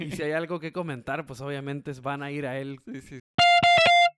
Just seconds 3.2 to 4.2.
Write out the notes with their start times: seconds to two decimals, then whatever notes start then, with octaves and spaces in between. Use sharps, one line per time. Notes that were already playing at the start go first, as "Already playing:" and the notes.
3.40 F5
3.64 F5
3.78 E5
3.87 F5